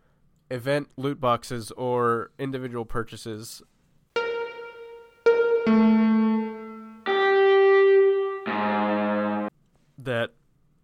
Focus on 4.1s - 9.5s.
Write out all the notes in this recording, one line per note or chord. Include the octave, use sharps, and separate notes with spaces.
A#4
A#4
A3
G4
G#2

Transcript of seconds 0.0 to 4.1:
event loot boxes or individual purchases